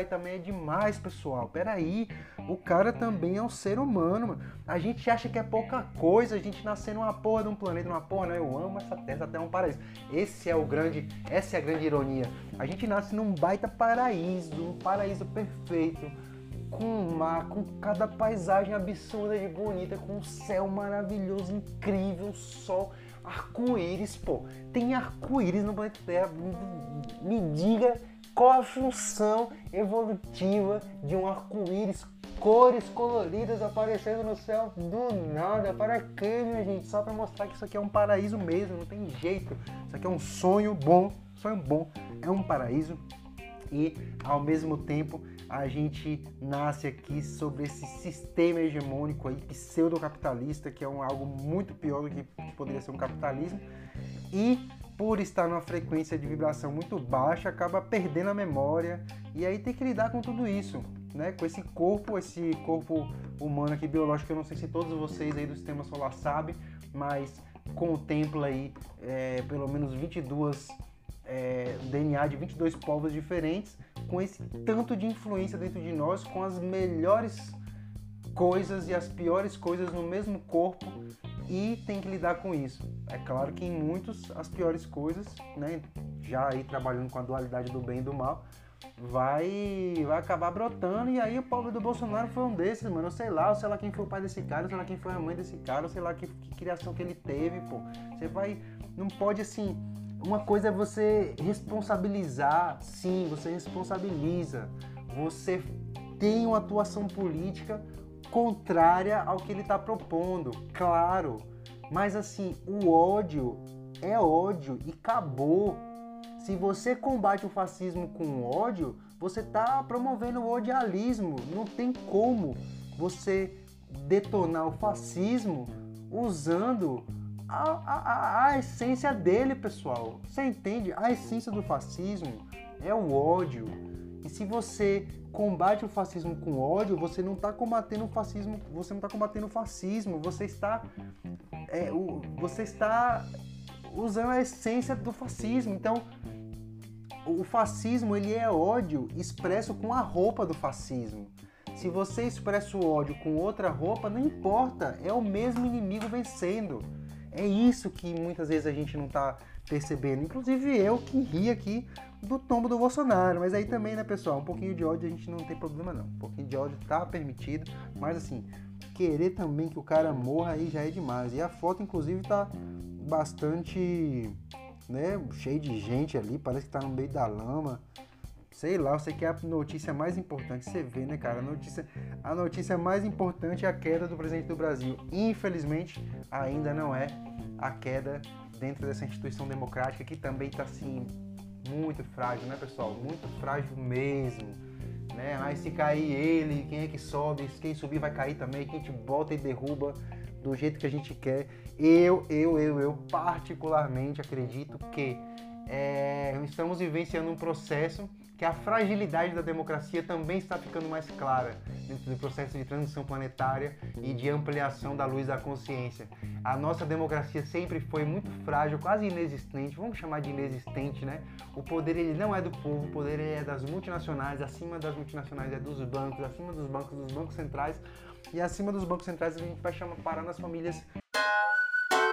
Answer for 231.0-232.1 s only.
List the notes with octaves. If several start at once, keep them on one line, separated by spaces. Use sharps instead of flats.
C5 D#5 G#5 F#6
F#4 A4 C5 E5 G6